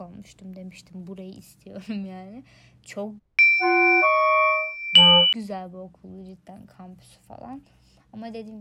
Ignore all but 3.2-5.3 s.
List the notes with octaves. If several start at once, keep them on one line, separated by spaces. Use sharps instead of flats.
D7
F4 F#5
D#5 C#6
F3 F#7